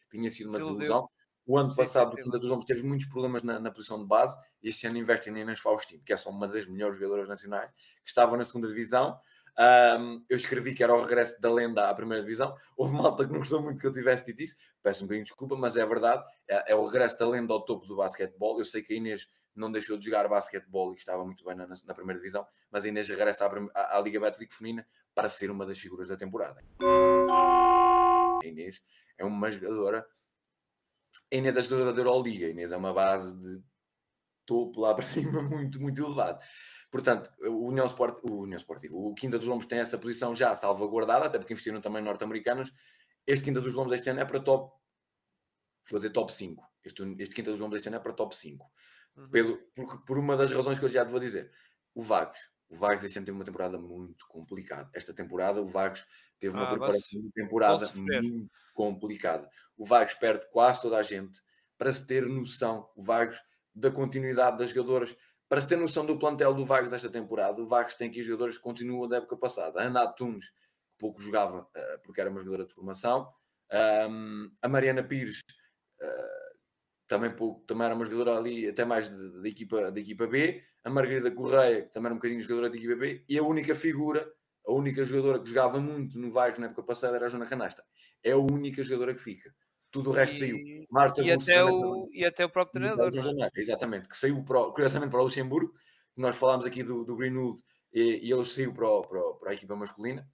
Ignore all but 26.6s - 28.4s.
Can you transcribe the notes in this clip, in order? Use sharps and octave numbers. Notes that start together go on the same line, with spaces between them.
C4 F#4 C#5 C6
F4 F#5 G5 C6 C#6